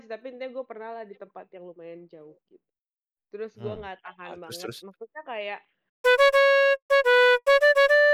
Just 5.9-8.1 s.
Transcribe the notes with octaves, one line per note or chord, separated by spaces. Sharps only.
B4
C#5
C#5
C#5
B4
C#5
D5
C#5
D5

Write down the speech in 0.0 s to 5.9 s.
sih, tapi intinya gua pernah lah di tempat yang lumayan jauh gitu. Terus gua Hmm. nggak tahan Ah, terus, banget. terus? Maksudnya kayak